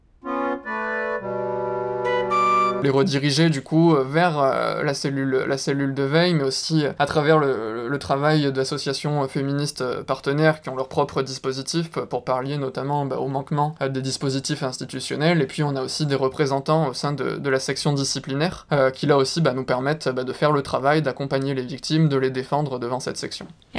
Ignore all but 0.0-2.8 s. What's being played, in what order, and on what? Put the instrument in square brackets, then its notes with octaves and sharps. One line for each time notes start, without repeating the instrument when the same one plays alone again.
[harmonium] B3 C#4 F4
A3 B4 D5
B2 G3
[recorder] B4
D6